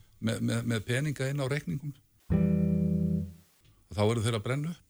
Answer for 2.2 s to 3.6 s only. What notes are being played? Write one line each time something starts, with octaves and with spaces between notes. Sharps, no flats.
F2 E3 G3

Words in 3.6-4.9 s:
og þá eru þeir að brenna upp.